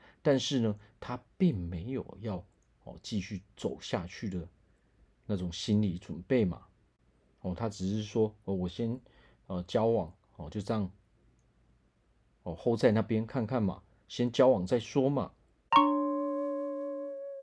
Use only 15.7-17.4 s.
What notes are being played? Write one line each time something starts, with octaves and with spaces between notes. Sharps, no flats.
D4 C#5 A#5 C6 C#6